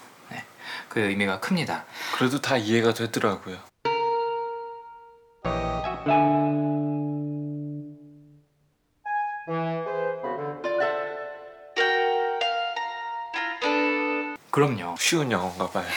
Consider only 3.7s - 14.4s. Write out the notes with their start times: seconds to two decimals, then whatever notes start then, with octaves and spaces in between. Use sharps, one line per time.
3.85 A#4
5.45 A#1 E3 G4 C#5 D#5
5.84 F#4 E5 G#5
6.06 D3 E5 G#5
9.06 G#5
9.47 E3
9.85 G#4 B4 C5
10.23 C2 C#3 B3 F#4 B5
10.37 D3
10.64 F4 D5
10.80 A4 C5 E5 F#5
11.76 F#4 A#4 F#5 G5
12.41 F5
12.76 A#5
13.34 E4 F4 A#5
13.62 B3 D4 A4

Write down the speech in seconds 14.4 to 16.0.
그럼요. 쉬운 영어인가 봐요.